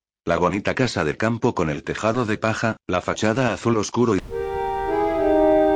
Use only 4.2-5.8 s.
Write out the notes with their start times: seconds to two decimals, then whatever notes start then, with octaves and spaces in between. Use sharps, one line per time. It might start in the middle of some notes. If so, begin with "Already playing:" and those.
4.30 G4 A#4
4.87 E4 G#4
5.15 D#4 G4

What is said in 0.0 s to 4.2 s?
La bonita casa de campo con el tejado de paja, la fachada azul oscuro y